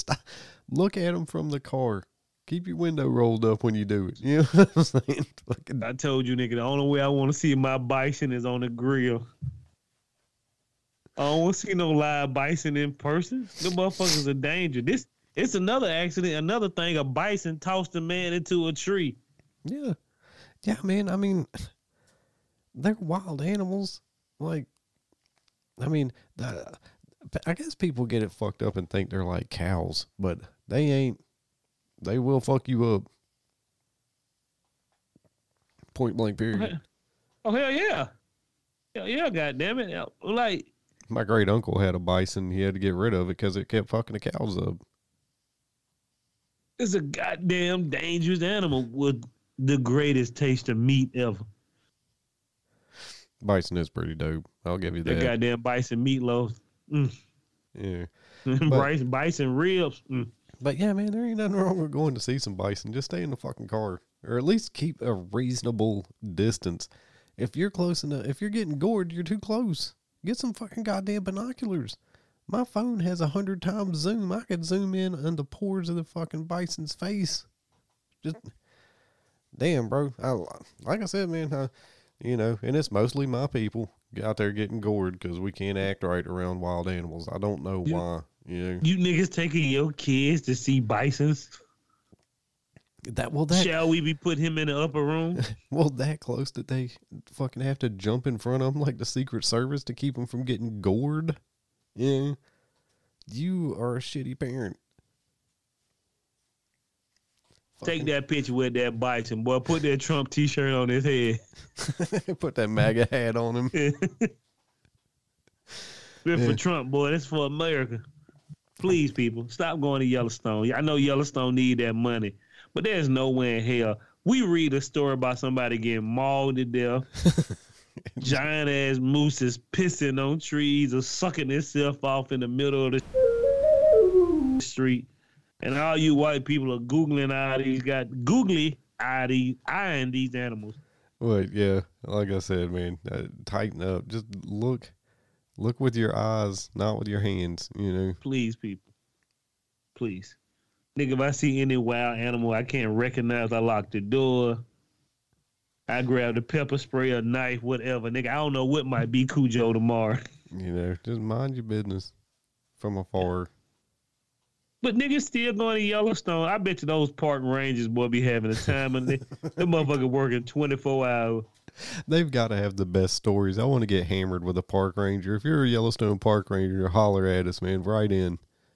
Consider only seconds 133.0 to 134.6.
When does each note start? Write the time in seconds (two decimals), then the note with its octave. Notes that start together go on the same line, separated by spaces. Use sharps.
133.14 C5
133.24 A#4
133.44 C#5
133.64 D#5
133.73 C#5
133.82 D#5
133.93 A4
134.02 F#4
134.12 F#4
134.21 F4
134.31 D#4
134.40 C4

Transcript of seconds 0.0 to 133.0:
Look at them from the car. Keep your window rolled up when you do it. You know what I'm saying? Fucking, I told you, nigga, the only way I want to see my bison is on the grill. I don't want to see no live bison in person. The motherfuckers are danger. This it's another accident. Another thing, a bison tossed a man into a tree. yeah. Yeah, man. I mean, they're wild animals. Like, I mean, the, I guess people get it fucked up and think they're like cows, but they ain't. They will fuck you up. Point blank, period. Oh hell yeah, hell yeah, goddamn it! Like My great uncle had a bison. He had to get rid of it because it kept fucking the cows up. it's a goddamn dangerous animal with the greatest taste of meat ever. Bison is pretty dope. I'll give you The that. goddamn bison meatloaf, mm. Yeah. bison, bison ribs. Mm. But yeah, man, there ain't nothing wrong with going to see some bison. Just stay in the fucking car, or at least keep a reasonable distance. If you're close enough, if you're getting gored, you're too close. Get some fucking goddamn binoculars. My phone has a hundred times zoom. I could zoom in on the pores of the fucking bison's face. Just damn, bro. I, like I said, man. I, you know, and it's mostly my people out there getting gored because we can't act right around wild animals. I don't know You- why. You know You niggas taking your kids to see bisons? that. Well, that Shall we be putting him in the upper room? well that close that they fucking have to jump in front of him like the Secret Service to keep him from getting gored. Yeah, you are a shitty parent. Take that picture with that bison, boy. Put that Trump T-shirt on his head. Put that MAGA hat on him. This Yeah. for Trump, boy. This for America. Please, people, stop going to Yellowstone. I know Yellowstone need that money, but there's nowhere in hell. We read a story about somebody getting mauled to death. Giant ass mooses pissing on trees or sucking itself off in the middle of the